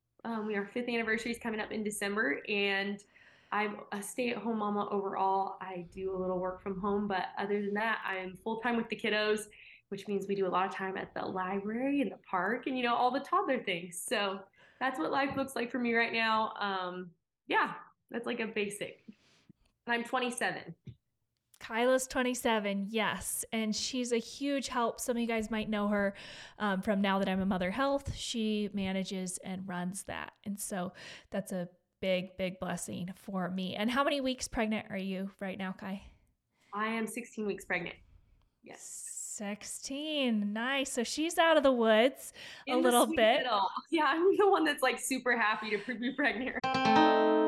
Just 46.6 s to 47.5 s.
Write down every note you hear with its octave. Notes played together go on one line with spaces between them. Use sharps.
C4
C4
A3
D#4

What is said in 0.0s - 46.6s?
Um, we our fifth anniversary is coming up in December, and I'm a stay-at-home mama overall. I do a little work from home, but other than that, I'm full-time with the kiddos, which means we do a lot of time at the library and the park and you know all the toddler things. So that's what life looks like for me right now. Um, yeah, that's like a basic. And I'm 27. Kyla's 27, yes. And she's a huge help. Some of you guys might know her um, from Now That I'm a Mother Health. She manages and runs that. And so that's a big, big blessing for me. And how many weeks pregnant are you right now, Kai? I am 16 weeks pregnant. Yes. 16. Nice. So she's out of the woods In a little bit. Middle. Yeah, I'm the one that's like super happy to be pregnant